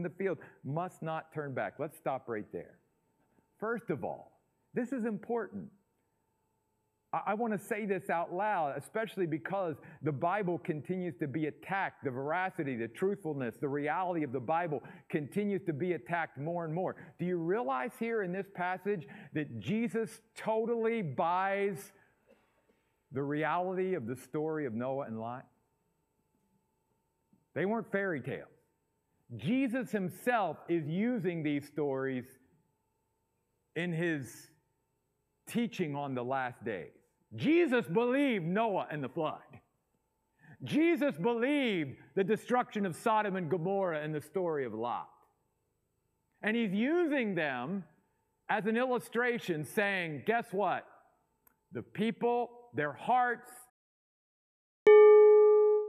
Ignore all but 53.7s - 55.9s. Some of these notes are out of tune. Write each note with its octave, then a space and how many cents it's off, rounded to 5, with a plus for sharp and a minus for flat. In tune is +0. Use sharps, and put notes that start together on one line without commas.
G#4 +30